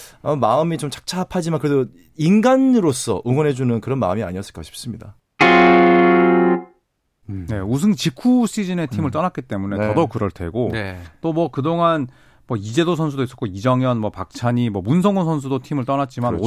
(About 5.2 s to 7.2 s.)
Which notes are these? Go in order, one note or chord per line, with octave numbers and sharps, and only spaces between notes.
F#3 C4 F4 F#4 G#4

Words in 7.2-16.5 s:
네, 우승 직후 시즌에 팀을 떠났기 때문에 네. 더더욱 그럴 테고 네. 또뭐 그동안 뭐 이재도 선수도 있었고 이정현, 뭐 박찬희, 뭐 문성훈 선수도 팀을 떠났지만 그렇죠.